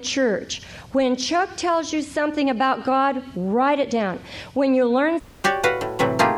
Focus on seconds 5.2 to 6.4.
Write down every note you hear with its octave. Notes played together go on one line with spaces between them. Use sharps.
F#4 G4 C#5 D5
A2 F#4 B4 F5 F#5
A2
A2 C3 E3 F#3
A3 A#3 D#4 F4 G4 G#4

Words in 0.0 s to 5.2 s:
church. When Chuck tells you something about God, write it down. When you learn